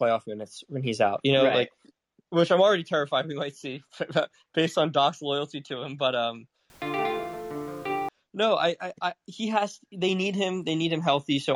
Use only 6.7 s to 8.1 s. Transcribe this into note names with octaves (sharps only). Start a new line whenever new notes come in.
D3 F4
A3 G4
F4
E3
A3
D3
F3
D3 G4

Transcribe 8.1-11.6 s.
no, I, I, I he has. They need him. They need him healthy. So